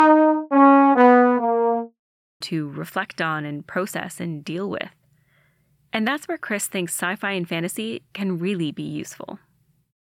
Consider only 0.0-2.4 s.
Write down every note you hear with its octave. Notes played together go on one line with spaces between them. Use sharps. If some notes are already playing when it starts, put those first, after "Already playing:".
Already playing: D#4
C#4
B3
A#3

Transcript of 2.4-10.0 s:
to reflect on and process and deal with. And that's where Chris thinks sci fi and fantasy can really be useful.